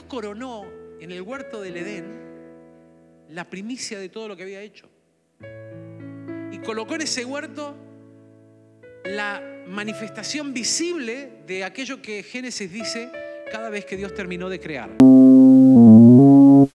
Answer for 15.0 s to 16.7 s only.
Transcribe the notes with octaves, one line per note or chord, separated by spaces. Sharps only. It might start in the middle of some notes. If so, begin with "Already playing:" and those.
Already playing: C3
A#2
A2
A#2
B2
C#3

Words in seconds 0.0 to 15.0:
coronó en el huerto del Edén la primicia de todo lo que había hecho. Y colocó en ese huerto la manifestación visible de aquello que Génesis dice cada vez que Dios terminó de crear.